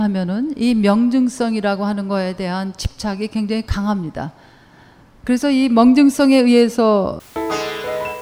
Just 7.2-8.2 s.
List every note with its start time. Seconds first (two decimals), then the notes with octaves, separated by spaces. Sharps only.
7.36 E4 A4
7.50 D3 G#3 B3 D#6
7.84 B4 D#5
8.01 B5 E7